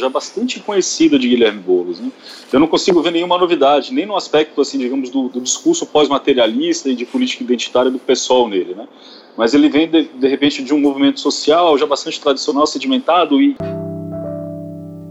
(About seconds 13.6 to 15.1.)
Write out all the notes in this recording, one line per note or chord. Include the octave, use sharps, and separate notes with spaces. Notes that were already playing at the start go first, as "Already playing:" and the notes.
Already playing: G2 E3 G3 D4 E5
E5
D5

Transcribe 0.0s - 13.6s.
já bastante conhecida de Guilherme Boulos. Né? Eu não consigo ver nenhuma novidade, nem no aspecto, assim, digamos, do, do discurso pós-materialista e de política identitária do pessoal nele. Né? Mas ele vem de, de repente de um movimento social já bastante tradicional, sedimentado e,